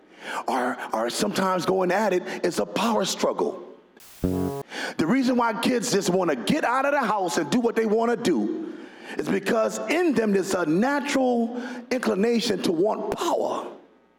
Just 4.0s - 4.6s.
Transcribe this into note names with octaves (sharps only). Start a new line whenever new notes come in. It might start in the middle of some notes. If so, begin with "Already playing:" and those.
F#2 C#3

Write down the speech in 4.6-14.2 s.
The reason why kids just want to get out of the house and do what they want to do is because in them there's a natural inclination to want power.